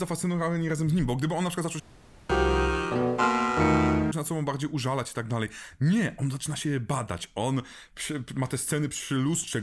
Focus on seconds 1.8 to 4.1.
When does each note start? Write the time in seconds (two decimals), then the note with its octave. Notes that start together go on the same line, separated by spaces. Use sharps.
2.30 C2 D#3 F3 F#4 G4 G6
2.91 B2 B3 A4 D5
3.19 B2 A#3 B3 C6 F6
3.57 E2 D#3 A3 D#4 F4 C#7